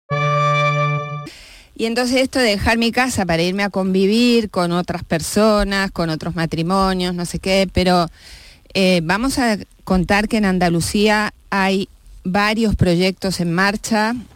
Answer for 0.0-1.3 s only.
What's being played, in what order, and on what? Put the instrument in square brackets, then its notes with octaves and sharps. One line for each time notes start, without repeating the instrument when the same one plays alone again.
[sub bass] D3 [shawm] D5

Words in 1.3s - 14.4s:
Y entonces esto de dejar mi casa para irme a convivir con otras personas, con otros matrimonios, no sé qué, pero eh, vamos a contar que en Andalucía hay varios proyectos en marcha.